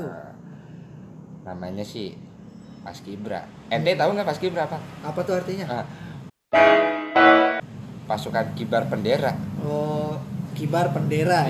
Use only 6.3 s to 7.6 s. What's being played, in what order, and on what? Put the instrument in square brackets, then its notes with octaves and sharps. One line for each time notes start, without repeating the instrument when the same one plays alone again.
[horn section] C#3 E3 G#3 D#4 G#4 [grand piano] E5
[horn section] E3 A#3 C#4 E4 B4 [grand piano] D#5 F#5